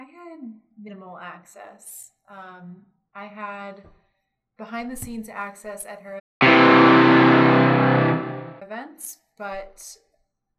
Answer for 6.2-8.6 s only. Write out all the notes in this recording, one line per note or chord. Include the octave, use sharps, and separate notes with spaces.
C3 E3